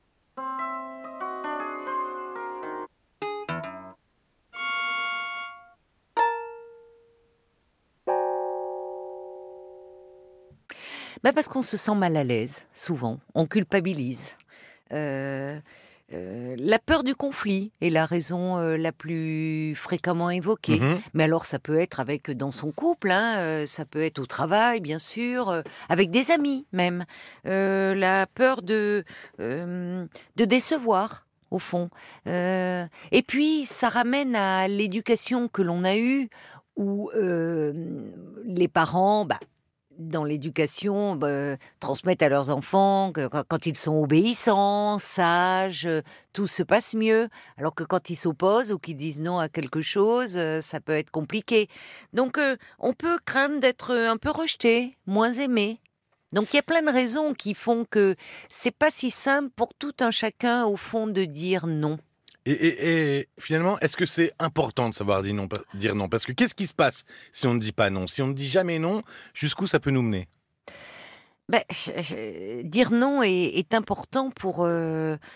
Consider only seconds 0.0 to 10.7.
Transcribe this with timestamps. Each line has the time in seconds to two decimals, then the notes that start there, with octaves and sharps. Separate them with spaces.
0.37 C4
0.59 E5
1.04 D#5
1.20 F#4
1.44 D4
1.60 G#4
1.87 C5
2.35 A#4
2.63 D#3
3.22 G#4
3.49 E2
3.64 F#2
4.55 F5 C#6
6.17 A#4 A5
8.07 F#4 C5 D5 G5 G#5 A#5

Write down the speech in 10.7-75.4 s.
Bah parce qu'on se sent mal à l'aise, souvent. On culpabilise. Euh, euh, la peur du conflit est la raison euh, la plus fréquemment évoquée. Mhm. Mais alors, ça peut être avec dans son couple, hein, ça peut être au travail, bien sûr, avec des amis même. La peur de de décevoir, au fond. Euh, et puis, ça ramène à l'éducation que l'on a eue, où euh, les parents, bah, dans l'éducation, bah, transmettent à leurs enfants que quand- ils sont obéissants, sages, tout se passe mieux. Alors que quand ils s'opposent ou qu'ils disent non à quelque chose, euh, ça peut être compliqué. Donc, on peut craindre d'être un peu rejeté, moins aimé. Donc, il y a plein de raisons qui font que c'est pas si simple pour tout un chacun, au fond, de dire non. et, et- et finalement, est-ce que c'est important de savoir dire non, dire non? Parce que qu'est-ce qui se passe si on ne dit pas non? Si on ne dit jamais non, jusqu'où ça peut nous mener? Ben, euh, dire non est, est important pour euh,